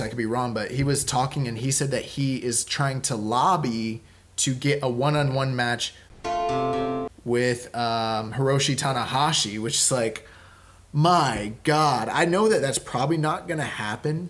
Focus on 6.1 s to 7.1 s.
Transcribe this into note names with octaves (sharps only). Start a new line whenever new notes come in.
A3 F4
C3
C3